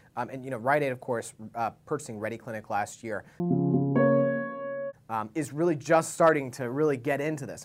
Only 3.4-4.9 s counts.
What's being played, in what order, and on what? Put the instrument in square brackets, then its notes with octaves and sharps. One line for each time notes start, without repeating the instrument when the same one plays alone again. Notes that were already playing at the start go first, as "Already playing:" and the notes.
Already playing: [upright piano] F3
C#3
C#3
A#3 C#5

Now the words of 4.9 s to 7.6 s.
um, is really just starting to really get into this.